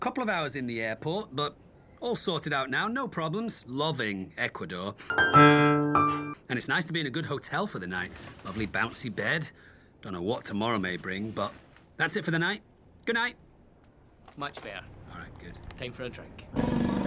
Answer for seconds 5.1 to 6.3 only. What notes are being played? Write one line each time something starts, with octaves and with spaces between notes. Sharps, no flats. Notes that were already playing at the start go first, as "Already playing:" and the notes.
Already playing: F6
G6
D3 E6
D6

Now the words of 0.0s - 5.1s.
Couple of hours in the airport, but all sorted out now, no problems. Loving Ecuador.